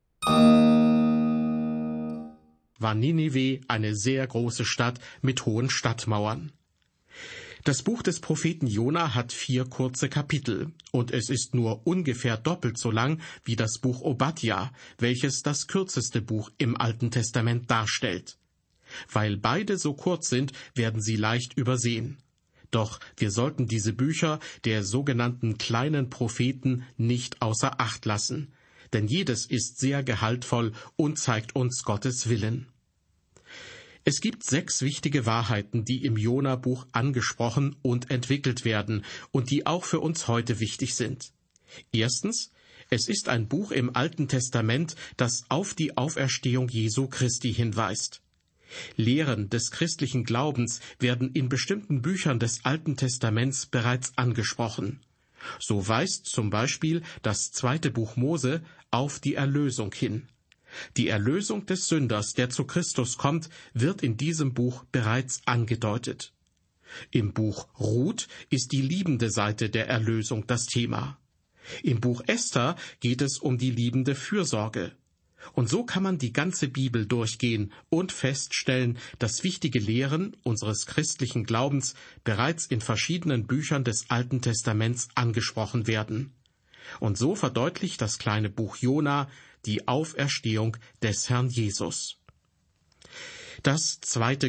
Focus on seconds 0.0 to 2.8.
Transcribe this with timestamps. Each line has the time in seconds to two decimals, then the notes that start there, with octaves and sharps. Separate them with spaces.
0.23 D#2 D#6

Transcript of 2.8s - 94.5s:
war Ninive eine sehr große Stadt mit hohen Stadtmauern. Das Buch des Propheten Jona hat vier kurze Kapitel und es ist nur ungefähr doppelt so lang wie das Buch Obadja, welches das kürzeste Buch im Alten Testament darstellt. Weil beide so kurz sind, werden sie leicht übersehen. Doch wir sollten diese Bücher der sogenannten kleinen Propheten nicht außer Acht lassen, denn jedes ist sehr gehaltvoll und zeigt uns Gottes Willen. Es gibt sechs wichtige Wahrheiten, die im Jona-Buch angesprochen und entwickelt werden und die auch für uns heute wichtig sind. Erstens, es ist ein Buch im Alten Testament, das auf die Auferstehung Jesu Christi hinweist. Lehren des christlichen Glaubens werden in bestimmten Büchern des Alten Testaments bereits angesprochen. So weist zum Beispiel das zweite Buch Mose auf die Erlösung hin. Die Erlösung des Sünders, der zu Christus kommt, wird in diesem Buch bereits angedeutet. Im Buch Ruth ist die liebende Seite der Erlösung das Thema. Im Buch Esther geht es um die liebende Fürsorge. Und so kann man die ganze Bibel durchgehen und feststellen, dass wichtige Lehren unseres christlichen Glaubens bereits in verschiedenen Büchern des Alten Testaments angesprochen werden. Und so verdeutlicht das kleine Buch Jona die Auferstehung des Herrn Jesus. Das zweite